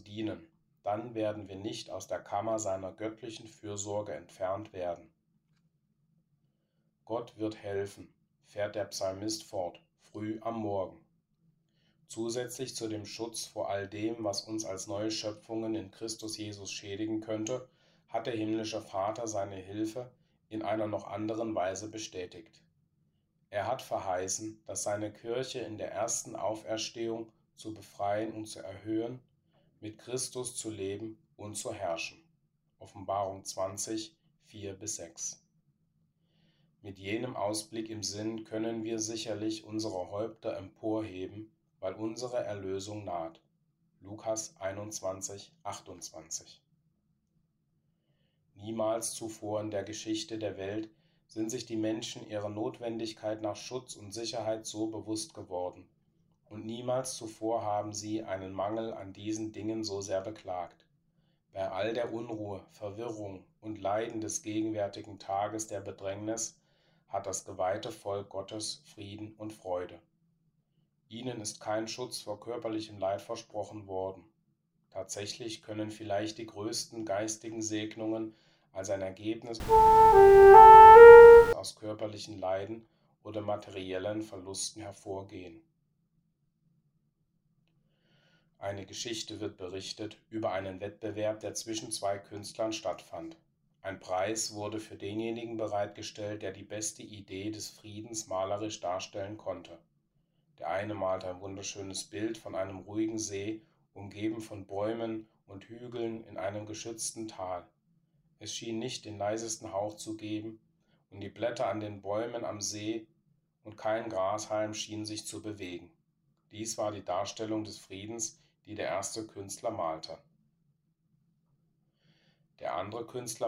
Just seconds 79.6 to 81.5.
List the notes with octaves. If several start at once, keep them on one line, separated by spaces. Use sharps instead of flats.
A4
G4
A4
A#4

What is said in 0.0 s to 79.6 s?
dienen, dann werden wir nicht aus der Kammer seiner göttlichen Fürsorge entfernt werden. Gott wird helfen, fährt der Psalmist fort, früh am Morgen. Zusätzlich zu dem Schutz vor all dem, was uns als neue Schöpfungen in Christus Jesus schädigen könnte, hat der himmlische Vater seine Hilfe in einer noch anderen Weise bestätigt. Er hat verheißen, dass seine Kirche in der ersten Auferstehung zu befreien und zu erhöhen, mit Christus zu leben und zu herrschen. Offenbarung 20, 4 bis 6. Mit jenem Ausblick im Sinn können wir sicherlich unsere Häupter emporheben, weil unsere Erlösung naht. Lukas 21, 28. Niemals zuvor in der Geschichte der Welt sind sich die Menschen ihrer Notwendigkeit nach Schutz und Sicherheit so bewusst geworden und niemals zuvor haben sie einen Mangel an diesen Dingen so sehr beklagt. Bei all der Unruhe, Verwirrung und Leiden des gegenwärtigen Tages der Bedrängnis hat das geweihte Volk Gottes Frieden und Freude. Ihnen ist kein Schutz vor körperlichem Leid versprochen worden. Tatsächlich können vielleicht die größten geistigen Segnungen als ein Ergebnis